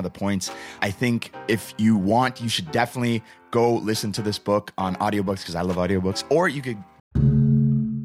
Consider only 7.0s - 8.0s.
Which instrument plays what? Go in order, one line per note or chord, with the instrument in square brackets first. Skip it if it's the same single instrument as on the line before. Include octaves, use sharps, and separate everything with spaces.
[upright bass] C#3 A3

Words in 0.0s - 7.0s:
of the points. I think if you want, you should definitely go listen to this book on audiobooks because I love audiobooks, or you could